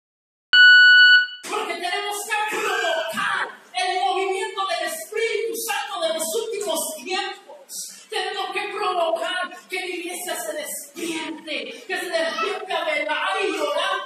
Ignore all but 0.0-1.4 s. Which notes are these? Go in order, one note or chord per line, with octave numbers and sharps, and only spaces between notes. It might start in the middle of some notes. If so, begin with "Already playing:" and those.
F#6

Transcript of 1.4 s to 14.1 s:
Porque tenemos que provocar el movimiento del Espíritu Santo de los últimos tiempos. Tenemos que provocar que la iglesia se despierte, que se despierte a velar y llorar